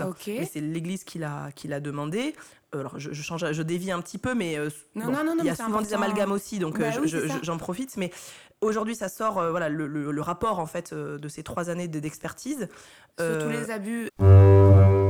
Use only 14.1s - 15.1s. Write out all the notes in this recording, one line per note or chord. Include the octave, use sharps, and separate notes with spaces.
G2
G2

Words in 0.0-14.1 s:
Ok. Mais c'est l'Église qui l'a qui l'a demandé. Euh, Alors je, je change, je dévie un petit peu, mais euh, Non, non, non, non, il y a souvent des amalgames aussi, donc Bah euh, je- oui, j'en profite. Mais aujourd'hui, ça sort, euh, voilà, le, le- le rapport en fait euh, de ces trois années de- d'expertise. Sur euh, tous les abus.